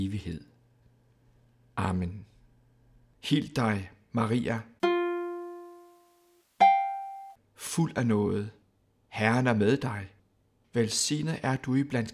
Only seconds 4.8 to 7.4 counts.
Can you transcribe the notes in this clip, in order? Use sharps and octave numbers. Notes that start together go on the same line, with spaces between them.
F4
F5 G5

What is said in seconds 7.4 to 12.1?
fuld af noget. Herren er med dig. Velsignet er du i blandt